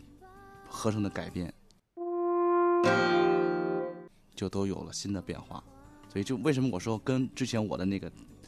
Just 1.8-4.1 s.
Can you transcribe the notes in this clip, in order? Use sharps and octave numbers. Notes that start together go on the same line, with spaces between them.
F4
D#2 F3 G4